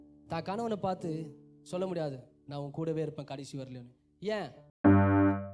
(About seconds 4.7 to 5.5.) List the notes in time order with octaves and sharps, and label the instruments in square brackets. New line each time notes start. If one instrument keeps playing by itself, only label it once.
[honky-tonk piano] G2